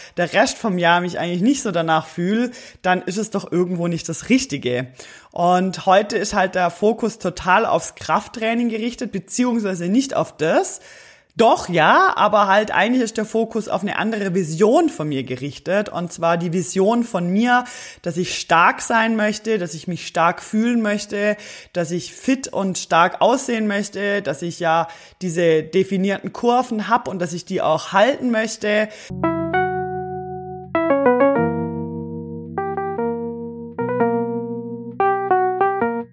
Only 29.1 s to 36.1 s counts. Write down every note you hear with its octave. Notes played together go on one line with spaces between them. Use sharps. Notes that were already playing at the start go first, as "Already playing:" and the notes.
Already playing: E2 C#3 F#3
E4 E5
F#4 F#5
E4 E5
C#4 C#5
B3 B4
C#4 C#5
F#2 E3 A#3 E4 A#4
G4
G4
A#3 A#4
B2 F#3 B3 A#4
B4
A#3 A#4
G4
F#4
G4
A#3 A#4